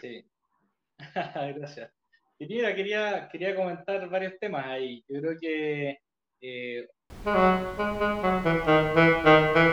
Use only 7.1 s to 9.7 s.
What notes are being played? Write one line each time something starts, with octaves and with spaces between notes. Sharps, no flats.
G#3
F#3
G#3
G#3
F#3
E3
D#3
E3
D#3
E3